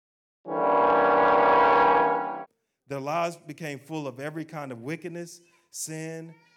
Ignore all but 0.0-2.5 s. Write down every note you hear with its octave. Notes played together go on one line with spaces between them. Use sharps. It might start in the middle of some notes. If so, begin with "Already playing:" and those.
D3 E3 G3 A#3 C#4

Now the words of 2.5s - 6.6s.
Their lives became full of every kind of wickedness, sin,